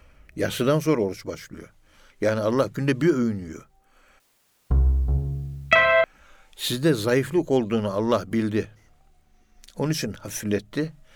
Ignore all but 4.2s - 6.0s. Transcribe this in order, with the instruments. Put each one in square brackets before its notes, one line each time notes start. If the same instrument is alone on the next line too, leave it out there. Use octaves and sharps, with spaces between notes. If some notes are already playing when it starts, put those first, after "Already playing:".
[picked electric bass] C2
C#2
[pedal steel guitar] C5 E5